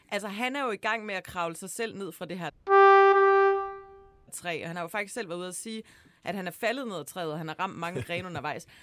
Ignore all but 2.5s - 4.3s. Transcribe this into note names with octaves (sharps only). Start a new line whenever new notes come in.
G4
G4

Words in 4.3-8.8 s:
træ, og han har jo faktisk selv været ude at sige, at han er faldet ned af træet, og han har ramt mange grene undervejs.